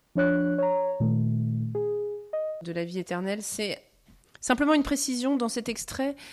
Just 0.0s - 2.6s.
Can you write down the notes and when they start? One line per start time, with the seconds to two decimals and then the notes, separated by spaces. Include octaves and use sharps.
0.15 F3 D4 C#5 F#6
0.58 C#5 A#5
1.00 A#2 D#3 A3
1.75 G#4
2.33 D#5